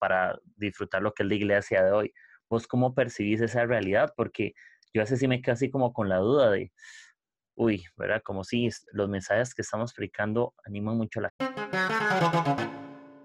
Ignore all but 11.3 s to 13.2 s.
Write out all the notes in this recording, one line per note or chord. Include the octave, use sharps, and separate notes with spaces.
C4
G#3
F#3
A3
G#3
F#3
E3
E3
C#3
A2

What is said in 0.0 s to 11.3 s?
para disfrutar lo que es la iglesia de hoy vos cómo percibís esa realidad, porque yo hace me quedo así como con la duda de, uy, ¿verdad? Como si los mensajes que estamos predicando animan mucho a la